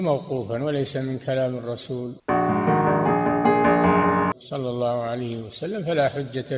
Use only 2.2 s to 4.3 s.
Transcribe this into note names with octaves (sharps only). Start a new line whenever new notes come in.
A#1 F#4
G#2
D#3 F#4
A#1
A#1 G#4
A#1
A#2 G#4
A#1
F#1 G#4
F#1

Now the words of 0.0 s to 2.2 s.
موقوفا وليس من كلام الرسول